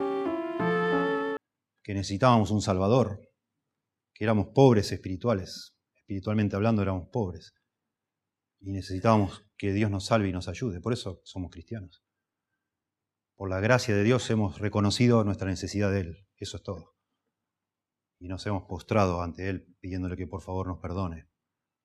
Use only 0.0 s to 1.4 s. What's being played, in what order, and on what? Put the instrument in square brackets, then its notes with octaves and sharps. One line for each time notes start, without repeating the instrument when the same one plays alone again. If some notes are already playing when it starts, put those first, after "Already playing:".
Already playing: [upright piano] C#4 [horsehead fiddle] G4
[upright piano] E4 [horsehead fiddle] F4
[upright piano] F3 [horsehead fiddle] A4
[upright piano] C#4